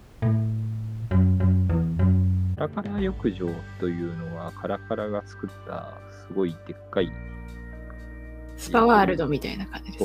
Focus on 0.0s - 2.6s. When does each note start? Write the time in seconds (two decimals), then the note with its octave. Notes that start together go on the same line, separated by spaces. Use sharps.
0.22 A2
1.11 F#2
1.40 F#2
1.70 E2
1.99 F#2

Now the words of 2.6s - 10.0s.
カラカラ浴場というのは、カラカラが作ったすごいでっかい、スパワールドみたいな感じです。